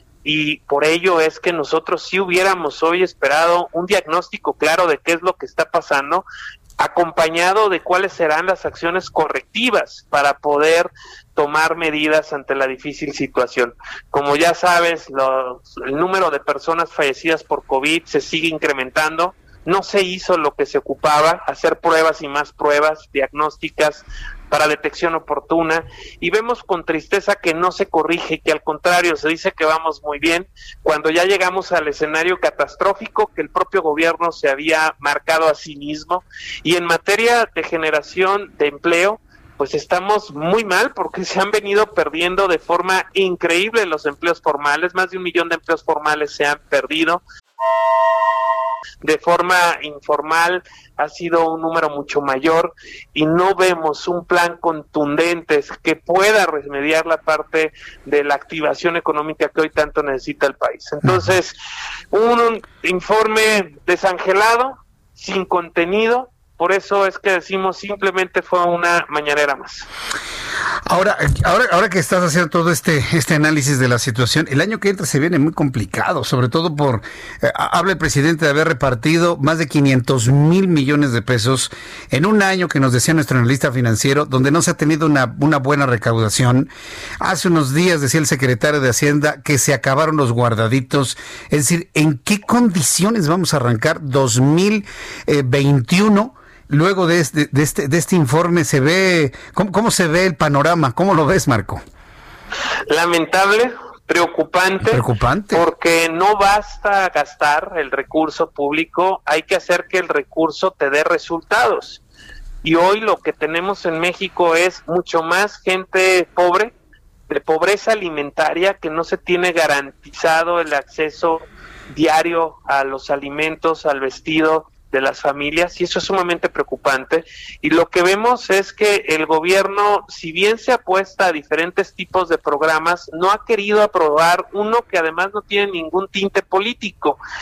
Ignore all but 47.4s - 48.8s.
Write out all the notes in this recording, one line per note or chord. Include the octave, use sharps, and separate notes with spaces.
E5 A#5 C6